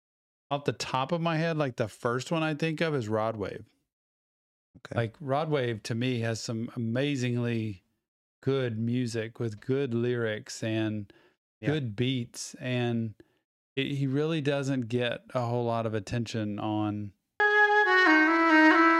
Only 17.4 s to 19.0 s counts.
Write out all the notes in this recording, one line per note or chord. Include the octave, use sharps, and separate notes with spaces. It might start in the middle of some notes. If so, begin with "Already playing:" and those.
Already playing: G#4
F#4
D#4
E4
D#4
F#4
E4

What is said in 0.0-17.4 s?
Off the top of my head, like the first one I think of is Rod Wave. Okay. Like Rod Wave to me has some amazingly good music with good lyrics and Yeah. good beats and it, he really doesn't get a whole lot of attention on